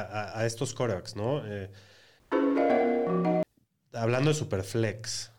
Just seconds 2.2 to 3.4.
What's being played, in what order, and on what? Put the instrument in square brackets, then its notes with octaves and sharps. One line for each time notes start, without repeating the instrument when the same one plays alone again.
[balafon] C#4 E4 F4 G#4 B4 C5
F4 A4 A#4 D5 D#5 F5
B3 A#4 C#5 E5 F#5
F3 F#4
D#4 D#5 F#5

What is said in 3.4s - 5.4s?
hablando de Superflex.